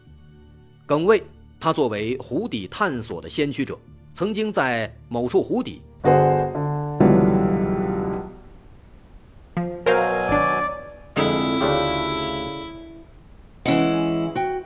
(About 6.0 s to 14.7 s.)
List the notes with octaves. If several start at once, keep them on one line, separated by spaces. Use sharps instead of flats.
G1 D3 F#4 G#4 C5
D3
C#2 B2 D3 E3 F#3 G3
F3
B2 F#3 A#4 C5 F5 G#5
G#1 D4 D5
C2 F2 D3 G#3 E4 G#4
D2 C#3 A3 D4 F4 G4
E3 G#3 C#4 E4 F#5
F#4 G5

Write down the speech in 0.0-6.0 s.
耿卫，他作为湖底探索的先驱者，曾经在某处湖底